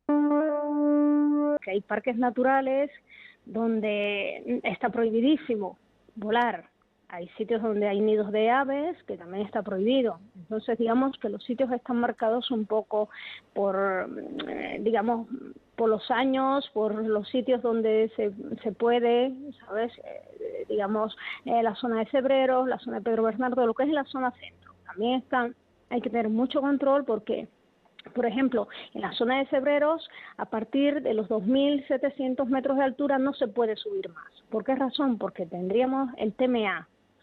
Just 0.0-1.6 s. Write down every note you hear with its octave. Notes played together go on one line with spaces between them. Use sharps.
D4
D4
D#4
D4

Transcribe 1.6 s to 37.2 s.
que hay parques naturales donde está prohibidísimo volar hay sitios donde hay nidos de aves que también está prohibido. Entonces, digamos que los sitios están marcados un poco por, eh, digamos, por los años, por los sitios donde se, se puede, ¿sabes? Eh, digamos, eh, la zona de Cebreros, la zona de Pedro Bernardo, lo que es la zona centro. También están, hay que tener mucho control porque por ejemplo, en la zona de Cebreros, a partir de los 2.700 metros de altura no se puede subir más. ¿Por qué razón? Porque tendríamos el TMA,